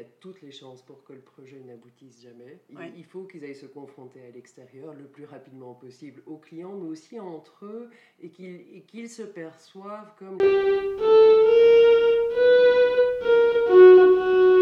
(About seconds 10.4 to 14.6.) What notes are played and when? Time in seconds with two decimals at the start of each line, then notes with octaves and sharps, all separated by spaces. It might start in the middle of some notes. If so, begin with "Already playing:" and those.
Already playing: G4
11.00 A4
11.45 A#4
12.34 B4
13.23 A#4
13.68 F#4
14.12 F#4